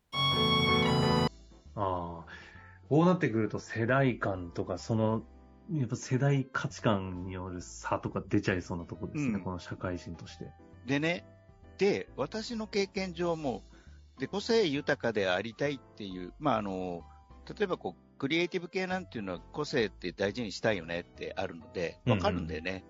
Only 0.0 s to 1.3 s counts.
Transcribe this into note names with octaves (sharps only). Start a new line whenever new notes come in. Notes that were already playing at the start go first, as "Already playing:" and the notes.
F#1 C#6
E2 B2 A3
F#1
E2 B2 A3
F#1 B5
E2 B2 A3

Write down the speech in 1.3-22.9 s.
あ。ああ。こうなってくると世代間とか、その、やっぱ世代価値観による差とか出ちゃいそうなとこですね、うんこの社会人として。でね、で、私の経験上も、で、個性豊かでありたいっていう、まあ、あの、例えばこう、クリエイティブ系なんていうのは個性って大事にしたいよねってあるので、わかるんだよね。